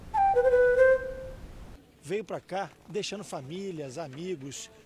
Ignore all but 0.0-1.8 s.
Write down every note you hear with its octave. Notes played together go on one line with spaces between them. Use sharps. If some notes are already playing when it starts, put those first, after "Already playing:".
A5
G5
B4
C5
B4
C5